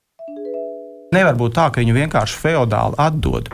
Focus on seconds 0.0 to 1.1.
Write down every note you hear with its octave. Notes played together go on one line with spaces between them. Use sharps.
E5
D4
G#4
B4
E5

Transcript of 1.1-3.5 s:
nevar būt tā, ka viņu vienkārši feudāli atdod,